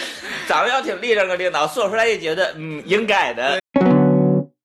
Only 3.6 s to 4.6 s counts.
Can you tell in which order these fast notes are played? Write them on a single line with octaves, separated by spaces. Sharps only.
C#4 F#3 B3 D3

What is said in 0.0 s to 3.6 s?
长得要挺立正的领导，说出来也觉得嗯应该的。